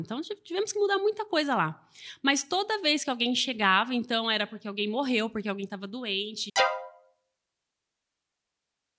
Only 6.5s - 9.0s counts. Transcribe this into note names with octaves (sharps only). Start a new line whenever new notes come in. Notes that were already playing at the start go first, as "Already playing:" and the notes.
C5 D#5 F5 G5 B5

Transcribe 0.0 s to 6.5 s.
Então, tivemos que mudar muita coisa lá. Mas toda vez que alguém chegava, então, era porque alguém morreu, porque alguém estava doente,